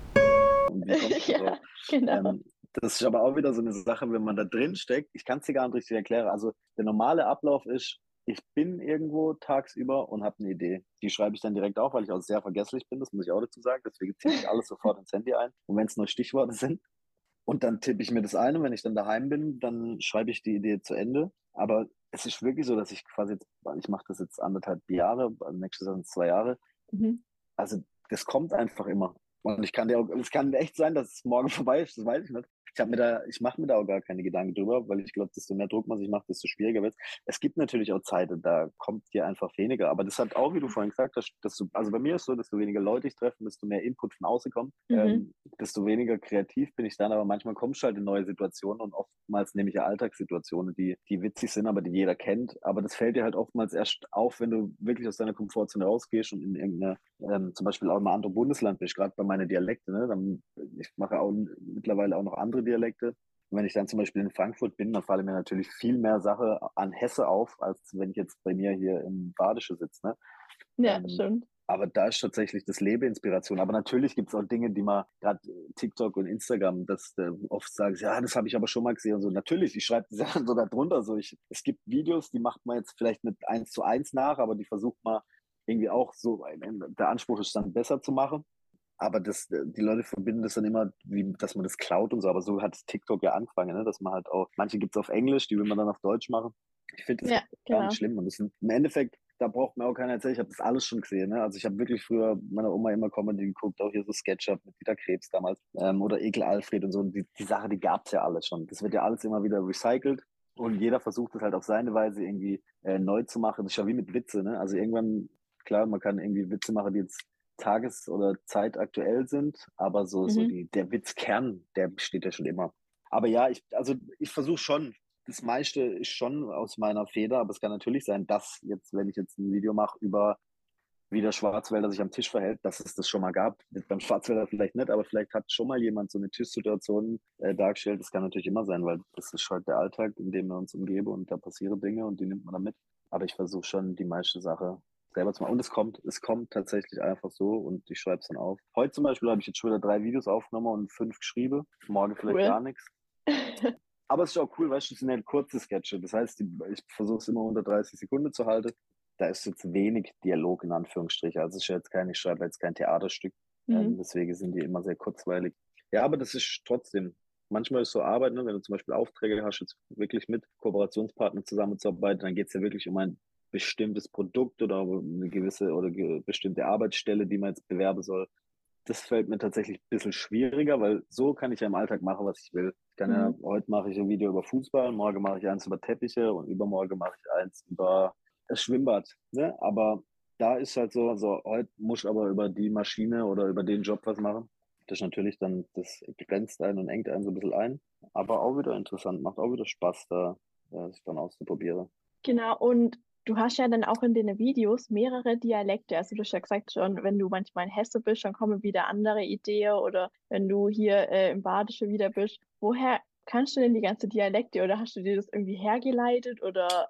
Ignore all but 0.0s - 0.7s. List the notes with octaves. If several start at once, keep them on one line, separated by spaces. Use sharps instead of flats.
C#5